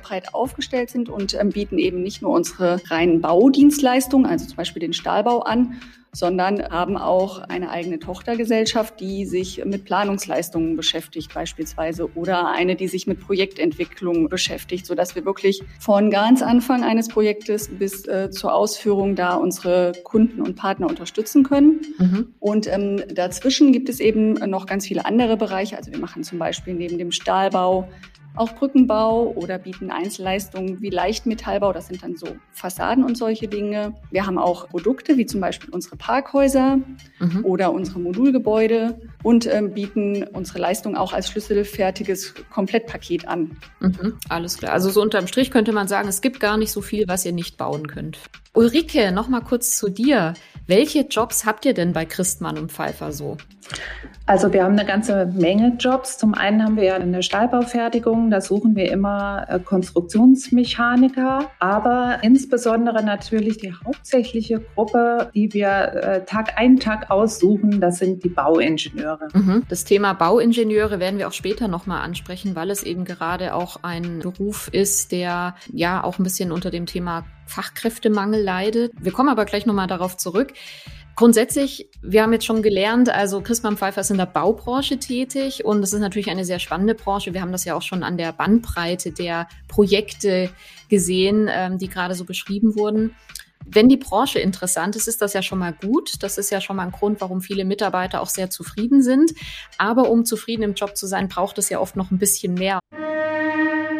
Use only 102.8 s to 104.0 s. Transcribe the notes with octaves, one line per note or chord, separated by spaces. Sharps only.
D#4